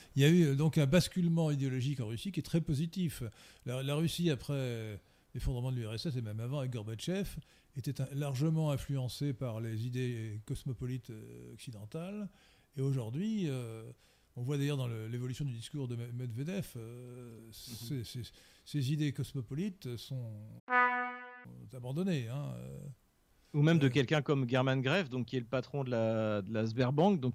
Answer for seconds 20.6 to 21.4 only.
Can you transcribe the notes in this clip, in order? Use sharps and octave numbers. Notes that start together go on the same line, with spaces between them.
B3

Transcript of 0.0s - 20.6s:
Il y a eu donc un basculement idéologique en Russie qui est très positif. La, Russie, après l'effondrement de l'URSS et même avant avec Gorbatchev, était largement influencée par les idées cosmopolites euh, occidentales. Et aujourd'hui, on voit d'ailleurs dans l'évolution du discours de Medvedev, euh, mhm. ces, idées cosmopolites sont